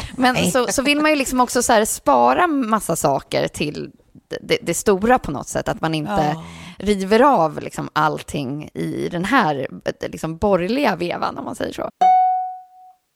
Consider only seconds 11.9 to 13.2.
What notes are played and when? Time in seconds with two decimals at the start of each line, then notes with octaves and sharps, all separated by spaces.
12.01 F#5